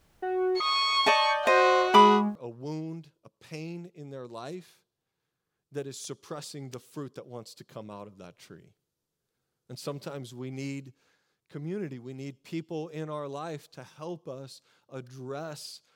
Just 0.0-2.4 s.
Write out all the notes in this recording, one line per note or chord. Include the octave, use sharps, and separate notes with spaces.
F#4
C#6 D#6
D5 D#5 A5 G6
F#4 C5 D#5
G#3 G#4 B5 D6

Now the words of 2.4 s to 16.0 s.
a wound, a pain in their life that is suppressing the fruit that wants to come out of that tree. And sometimes we need community, we need people in our life to help us address